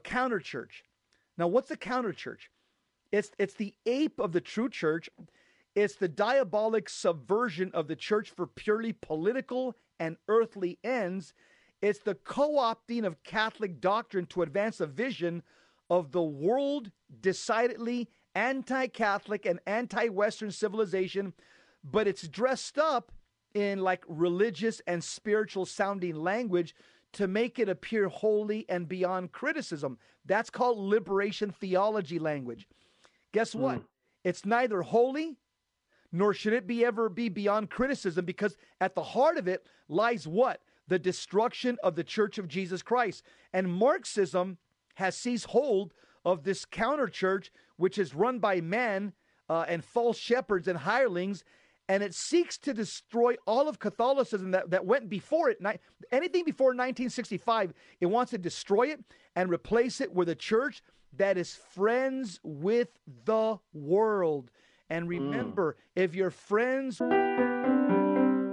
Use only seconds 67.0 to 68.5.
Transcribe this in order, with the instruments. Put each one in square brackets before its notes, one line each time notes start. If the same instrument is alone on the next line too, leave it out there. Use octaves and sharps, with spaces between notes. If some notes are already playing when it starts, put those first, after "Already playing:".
Already playing: [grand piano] B3 [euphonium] E4
[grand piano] G4
B3
[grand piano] C4 [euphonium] D4
[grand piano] G3
C4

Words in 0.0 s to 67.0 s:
counter church. Now, what's a counter church? It's it's the ape of the true church. It's the diabolic subversion of the church for purely political and earthly ends it's the co opting of Catholic doctrine to advance a vision of the world decidedly anti Catholic and anti Western civilization, but it's dressed up in like religious and spiritual sounding language to make it appear holy and beyond criticism. That's called liberation theology language. Guess what? Mm. It's neither holy nor should it be ever be beyond criticism because at the heart of it lies what? the destruction of the Church of Jesus Christ. And Marxism has seized hold of this counter church, which is run by men uh, and false shepherds and hirelings, and it seeks to destroy all of Catholicism that, that went before it. Anything before 1965, it wants to destroy it and replace it with a church that is friends with the world. And hmm. remember, mm. if you're friends